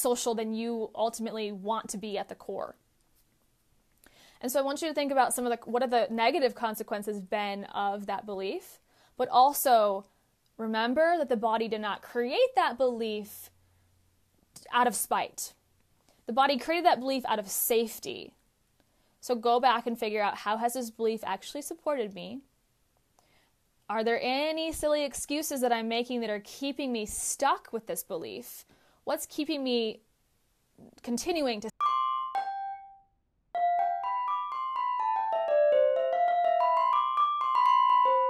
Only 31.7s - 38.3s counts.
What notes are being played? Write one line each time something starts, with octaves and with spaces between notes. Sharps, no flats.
D6
C6
G5
F5
G5
B5
D6
C6
B5
A5
G5
E5
D5
C5
E5
F5
F5
E5
B5
C6
D6
D6
C6
B5
C6
B5
C5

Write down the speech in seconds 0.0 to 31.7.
social than you ultimately want to be at the core. And so I want you to think about some of the what are the negative consequences been of that belief but also remember that the body did not create that belief out of spite. The body created that belief out of safety. So go back and figure out how has this belief actually supported me? Are there any silly excuses that I'm making that are keeping me stuck with this belief? What's keeping me continuing to